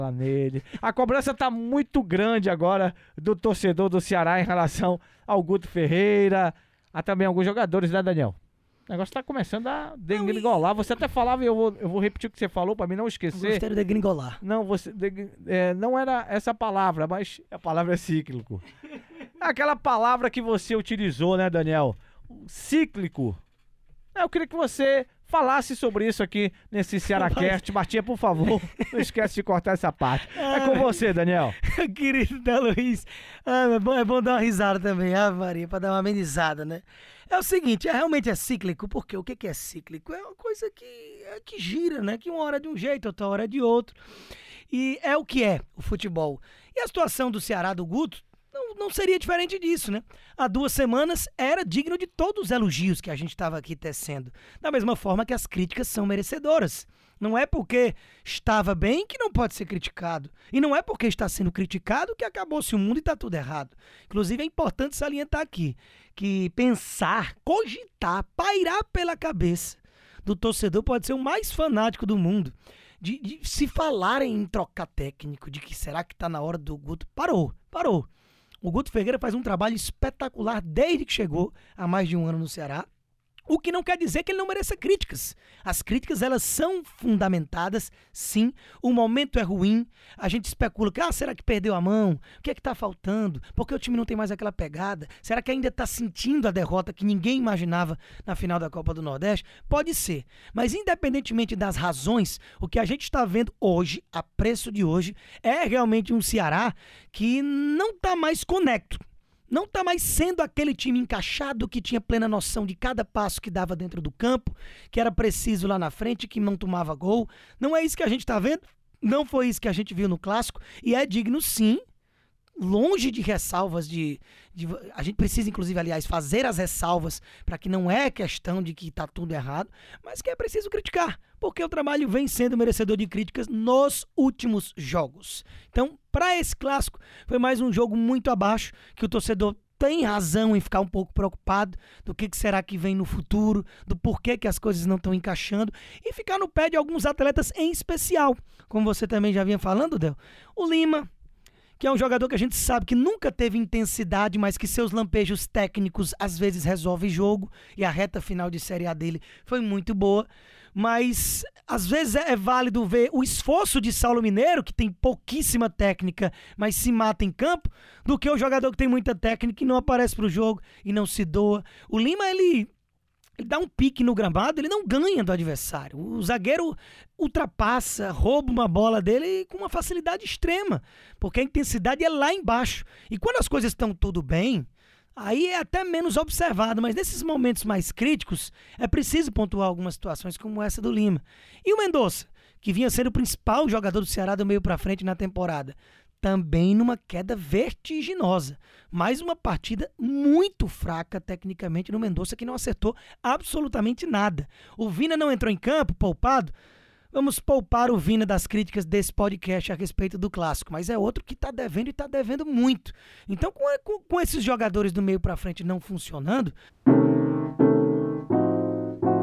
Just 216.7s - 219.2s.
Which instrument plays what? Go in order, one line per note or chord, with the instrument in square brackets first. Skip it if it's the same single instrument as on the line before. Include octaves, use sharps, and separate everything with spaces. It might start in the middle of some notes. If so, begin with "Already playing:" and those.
[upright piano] C3 D#3 A3 C#4
C3 D#3 A3 C#4
A2 F3 C4 D#4 F#4
A2 F3 C4 D#4 F#4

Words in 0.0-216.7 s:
lá nele? A cobrança tá muito grande agora do torcedor do Ceará em relação ao Guto Ferreira, a também alguns jogadores, né, Daniel? O negócio tá começando a degringolar. Você até falava, e eu vou, eu vou repetir o que você falou para mim não esquecer. Gostei de degringolar. Não, você, de, é, não era essa palavra, mas a palavra é cíclico. Aquela palavra que você utilizou, né, Daniel? Cíclico. Eu queria que você falasse sobre isso aqui nesse Cearacast. Martinha, por favor, não esquece de cortar essa parte. É com você, Daniel. Querido da Luiz. Ah, é, bom, é bom dar uma risada também, ah, Maria, pra dar uma amenizada, né? É o seguinte, é, realmente é cíclico, porque o que, que é cíclico? É uma coisa que, é, que gira, né? Que uma hora é de um jeito, outra hora é de outro. E é o que é o futebol. E a situação do Ceará do Guto não, não seria diferente disso, né? Há duas semanas era digno de todos os elogios que a gente estava aqui tecendo. Da mesma forma que as críticas são merecedoras. Não é porque estava bem que não pode ser criticado. E não é porque está sendo criticado que acabou-se o mundo e está tudo errado. Inclusive é importante salientar aqui que pensar, cogitar, pairar pela cabeça do torcedor pode ser o mais fanático do mundo. De, de se falarem em trocar técnico, de que será que está na hora do Guto, parou, parou. O Guto Ferreira faz um trabalho espetacular desde que chegou há mais de um ano no Ceará. O que não quer dizer que ele não mereça críticas. As críticas elas são fundamentadas, sim. O momento é ruim. A gente especula que, ah, será que perdeu a mão? O que é que está faltando? Por que o time não tem mais aquela pegada? Será que ainda está sentindo a derrota que ninguém imaginava na final da Copa do Nordeste? Pode ser. Mas independentemente das razões, o que a gente está vendo hoje, a preço de hoje, é realmente um Ceará que não está mais conecto não está mais sendo aquele time encaixado que tinha plena noção de cada passo que dava dentro do campo, que era preciso lá na frente, que não tomava gol. Não é isso que a gente está vendo? Não foi isso que a gente viu no clássico e é digno sim longe de ressalvas de, de, a gente precisa inclusive aliás fazer as ressalvas para que não é questão de que está tudo errado mas que é preciso criticar porque o trabalho vem sendo merecedor de críticas nos últimos jogos então para esse clássico foi mais um jogo muito abaixo que o torcedor tem razão em ficar um pouco preocupado do que, que será que vem no futuro, do porquê que as coisas não estão encaixando e ficar no pé de alguns atletas em especial, como você também já vinha falando, Del. O Lima, que é um jogador que a gente sabe que nunca teve intensidade, mas que seus lampejos técnicos às vezes resolvem jogo, e a reta final de Série A dele foi muito boa, mas às vezes é, é válido ver o esforço de Saulo Mineiro, que tem pouquíssima técnica, mas se mata em campo, do que o jogador que tem muita técnica e não aparece pro jogo e não se doa. O Lima, ele ele dá um pique no gramado, ele não ganha do adversário. O zagueiro ultrapassa, rouba uma bola dele com uma facilidade extrema, porque a intensidade é lá embaixo. E quando as coisas estão tudo bem, aí é até menos observado, mas nesses momentos mais críticos é preciso pontuar algumas situações como essa do Lima. E o Mendonça, que vinha sendo o principal jogador do Ceará do meio para frente na temporada, também numa queda vertiginosa. Mais uma partida muito fraca tecnicamente no Mendonça que não acertou absolutamente nada. O Vina não entrou em campo, poupado. Vamos poupar o Vina das críticas desse podcast a respeito do clássico, mas é outro que está devendo e está devendo muito. Então, com, com, com esses jogadores do meio para frente não funcionando,